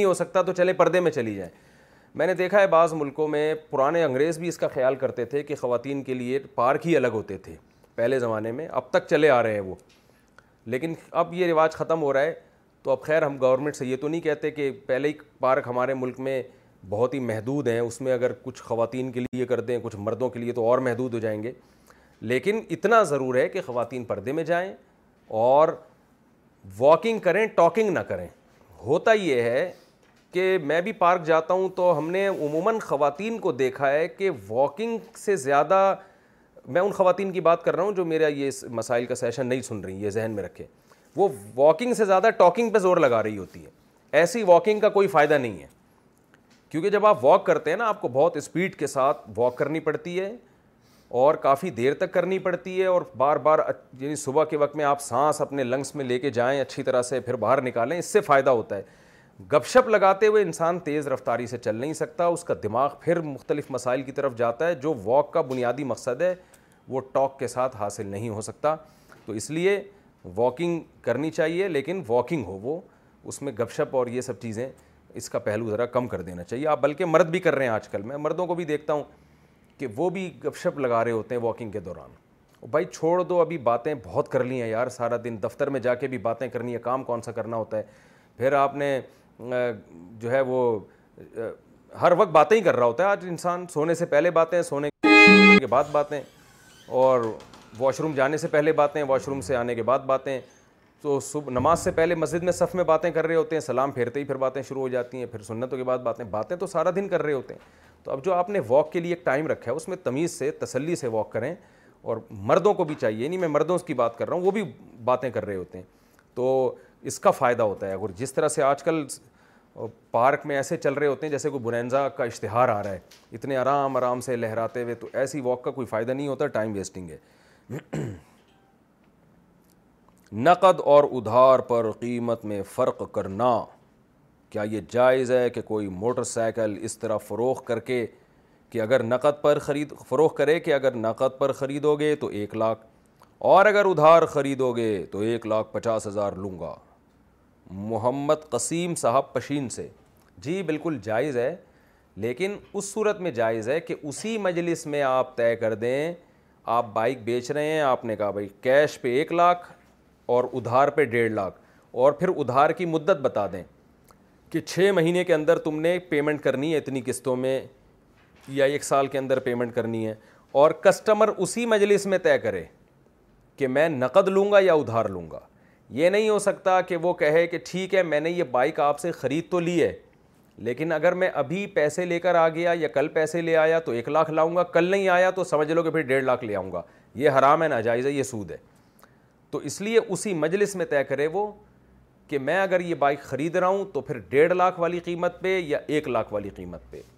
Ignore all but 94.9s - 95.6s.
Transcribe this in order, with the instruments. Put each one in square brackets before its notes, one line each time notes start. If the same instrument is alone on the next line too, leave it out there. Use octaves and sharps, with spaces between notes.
[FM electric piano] D#4 [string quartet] G#4
[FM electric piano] G3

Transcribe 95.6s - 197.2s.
کے بعد باتیں اور واش روم جانے سے پہلے باتیں واش روم سے آنے کے بعد باتیں تو صبح نماز سے پہلے مسجد میں صف میں باتیں کر رہے ہوتے ہیں سلام پھیرتے ہی پھر باتیں شروع ہو جاتی ہیں پھر سنتوں کے بعد باتیں باتیں تو سارا دن کر رہے ہوتے ہیں تو اب جو آپ نے واک کے لیے ایک ٹائم رکھا ہے اس میں تمیز سے تسلی سے واک کریں اور مردوں کو بھی چاہیے نہیں یعنی میں مردوں کی بات کر رہا ہوں وہ بھی باتیں کر رہے ہوتے ہیں تو اس کا فائدہ ہوتا ہے اگر جس طرح سے آج کل پارک میں ایسے چل رہے ہوتے ہیں جیسے کوئی بنینزا کا اشتہار آ رہا ہے اتنے آرام آرام سے لہراتے ہوئے تو ایسی واک کا کوئی فائدہ نہیں ہوتا ٹائم ویسٹنگ ہے نقد اور ادھار پر قیمت میں فرق کرنا کیا یہ جائز ہے کہ کوئی موٹر سائیکل اس طرح فروخ کر کے کہ اگر نقد پر خرید فروخ کرے کہ اگر نقد پر خریدو گے تو ایک لاکھ اور اگر ادھار خریدو گے تو ایک لاکھ پچاس ہزار لوں گا محمد قسیم صاحب پشین سے جی بالکل جائز ہے لیکن اس صورت میں جائز ہے کہ اسی مجلس میں آپ طے کر دیں آپ بائک بیچ رہے ہیں آپ نے کہا بھائی کیش پہ ایک لاکھ اور ادھار پہ ڈیڑھ لاکھ اور پھر ادھار کی مدت بتا دیں کہ چھ مہینے کے اندر تم نے پیمنٹ کرنی ہے اتنی قسطوں میں یا ایک سال کے اندر پیمنٹ کرنی ہے اور کسٹمر اسی مجلس میں طے کرے کہ میں نقد لوں گا یا ادھار لوں گا یہ نہیں ہو سکتا کہ وہ کہے کہ ٹھیک ہے میں نے یہ بائک آپ سے خرید تو لی ہے لیکن اگر میں ابھی پیسے لے کر آ گیا یا کل پیسے لے آیا تو ایک لاکھ لاؤں گا کل نہیں آیا تو سمجھ لو کہ پھر ڈیڑھ لاکھ لے آؤں گا یہ حرام ہے ناجائز ہے یہ سود ہے تو اس لیے اسی مجلس میں طے کرے وہ کہ میں اگر یہ بائک خرید رہا ہوں تو پھر ڈیڑھ لاکھ والی قیمت پہ یا ایک لاکھ والی قیمت پہ